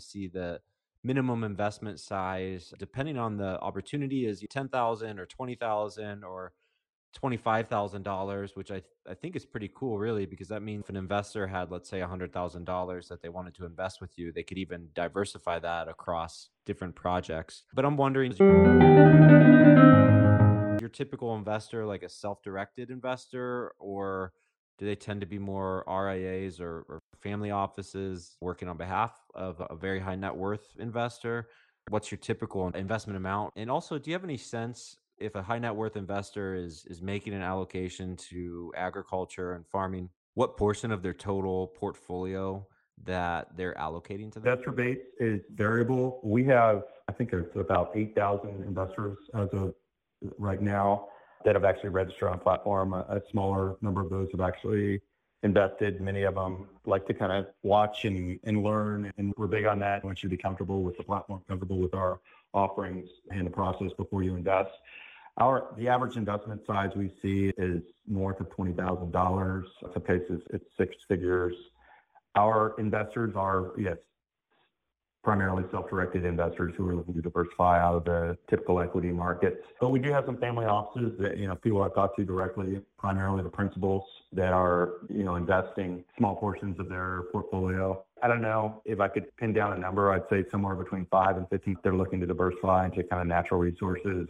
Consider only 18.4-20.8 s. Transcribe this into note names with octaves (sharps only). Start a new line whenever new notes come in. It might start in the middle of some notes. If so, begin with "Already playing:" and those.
Already playing: G3 G4
F2
B3
D#3 G4
D#2 D4
D#4
D#3
D#4
B3 D4
D#4
B3
D#4
D#3 D4
C4 D#4
G#2
G#2
G#2
G#2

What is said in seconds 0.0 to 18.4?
see the minimum investment size depending on the opportunity is 10,000 or 20,000 or $25,000, which I, th- I think is pretty cool, really, because that means if an investor had, let's say, $100,000 that they wanted to invest with you, they could even diversify that across different projects. But I'm wondering, is